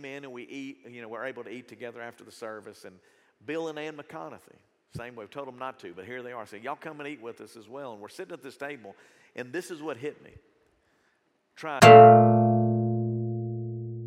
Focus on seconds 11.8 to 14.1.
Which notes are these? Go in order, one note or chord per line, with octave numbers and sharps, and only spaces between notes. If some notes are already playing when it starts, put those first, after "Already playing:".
A#2 A3 F5